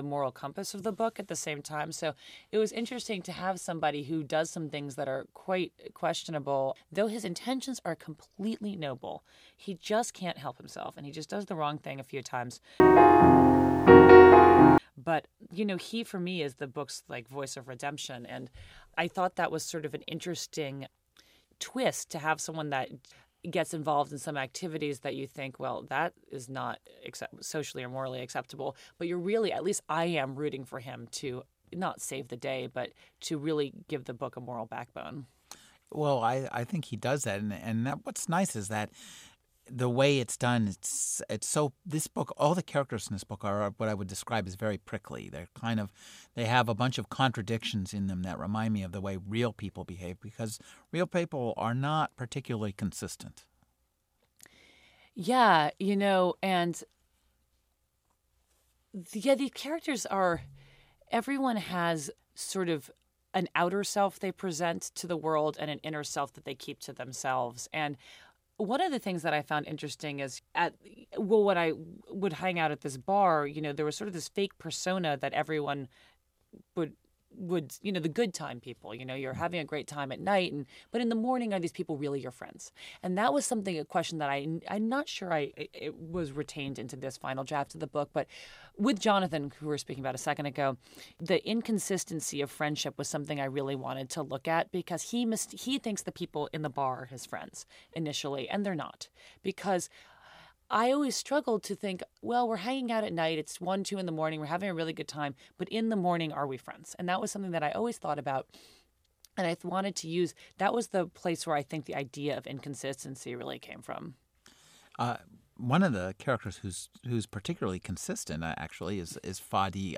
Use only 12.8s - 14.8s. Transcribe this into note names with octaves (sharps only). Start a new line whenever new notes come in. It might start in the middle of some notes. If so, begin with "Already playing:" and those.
Already playing: F2 C3 D#3 D#4 F#4
F4 G#4
F2 C3 D#3
F2 C3 D#3 F#4 A#4
F#4 A#4
F4 G#4
C3 D#3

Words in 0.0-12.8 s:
moral compass of the book at the same time. So it was interesting to have somebody who does some things that are quite questionable, though his intentions are completely noble. He just can't help himself and he just does the wrong thing a few times.